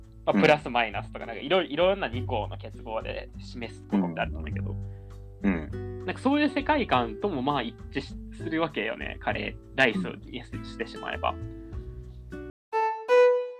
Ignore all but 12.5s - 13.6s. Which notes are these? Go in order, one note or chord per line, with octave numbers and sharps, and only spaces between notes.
A4
B4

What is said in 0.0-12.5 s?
まあ、うんプラスマイナスとか、なんかいろいろんな二項の結合で示すものってあるんだけど、うん。なんかそういう世界観ともまあ一致しするわけよね、カレー、ライスをイエスしてしまえば。